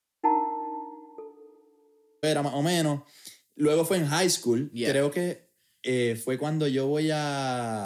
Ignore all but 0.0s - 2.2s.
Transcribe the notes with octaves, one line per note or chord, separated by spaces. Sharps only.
D4 D#4 A#4 F#5 A5 A#5
A4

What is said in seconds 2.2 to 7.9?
era, más o menos. Luego fue en high school. Creo que eh, fue cuando yo voy a.